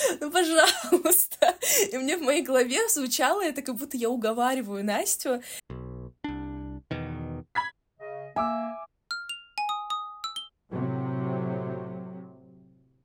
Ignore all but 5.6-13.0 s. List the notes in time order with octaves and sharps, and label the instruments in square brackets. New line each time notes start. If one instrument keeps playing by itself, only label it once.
[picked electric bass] B1
C2 D4
E2 B2 D#3
[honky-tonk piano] B5 G#6 B6
[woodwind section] C#3 D#5
[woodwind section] A#3 [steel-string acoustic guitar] E5 [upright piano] G#5 D6 E6
[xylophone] F6
F7
G#5
D#6
D#6
E6
G7
[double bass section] A2 C3 F#3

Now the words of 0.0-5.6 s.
Ну, пожалуйста. И мне в моей голове звучало это, как будто я уговариваю Настю,